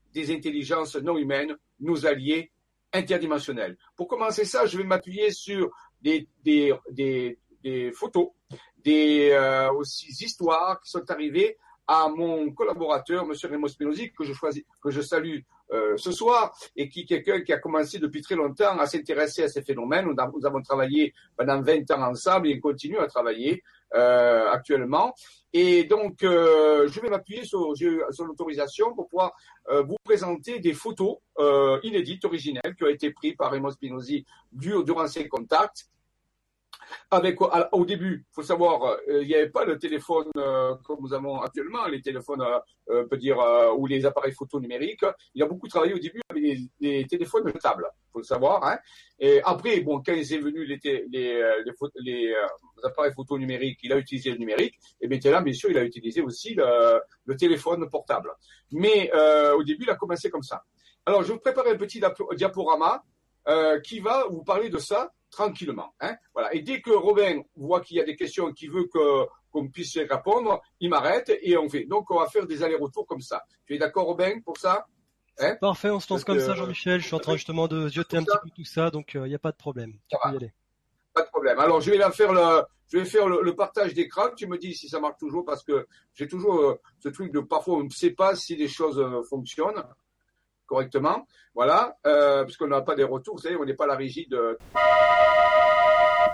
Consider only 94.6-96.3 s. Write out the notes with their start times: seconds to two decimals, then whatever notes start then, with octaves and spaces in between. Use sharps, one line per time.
94.76 D#5 F5 B5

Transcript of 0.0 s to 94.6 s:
des intelligences non humaines, nos alliés interdimensionnels. Pour commencer ça, je vais m'appuyer sur des, des, des, des photos, des euh, aussi histoires qui sont arrivées à mon collaborateur, Monsieur Remo Spinozzi, que je choisis, que je salue euh, ce soir, et qui quelqu'un qui a commencé depuis très longtemps à s'intéresser à ces phénomènes. Nous, avons travaillé pendant 20 ans ensemble et on continue à travailler euh, actuellement. Et donc, euh, je vais m'appuyer sur, sur l'autorisation pour pouvoir euh, vous présenter des photos euh, inédites, originelles, qui ont été prises par Remo Spinozzi durant ses contacts avec au début, faut savoir, euh, il n'y avait pas le téléphone euh, comme nous avons actuellement, les téléphones, euh, peut dire, ou les appareils photo numériques. Il a beaucoup travaillé au début avec les, les téléphones jetables, faut le savoir. Hein. Et après, bon, quand est venu les, les, les, les appareils photo numériques, il a utilisé le numérique. Et maintenant, bien sûr, il a utilisé aussi le, le téléphone portable. Mais au début, il a commencé comme ça. Alors, je vais vous préparer un petit diaporama qui va vous parler de ça tranquillement. Hein voilà. Et dès que Robin voit qu'il y a des questions et qu'il veut que qu'on puisse répondre, il m'arrête et on fait. Donc on va faire des allers-retours comme ça. Tu es d'accord, Robin, pour ça hein? Parfait, on se lance comme ça, Jean-Michel. Je suis en train justement de zioter un petit peu tout ça, donc il euh, n'y a pas de problème. Tu peux y aller. Pas de problème. Alors je vais faire le, je vais faire le, partage d'écran. Tu me dis si ça marche toujours parce que j'ai toujours euh, ce truc de parfois on ne sait pas si les choses euh, fonctionnent correctement. Voilà, euh, puisqu'on n'a pas des retours, vous savez, on n'est pas la régie de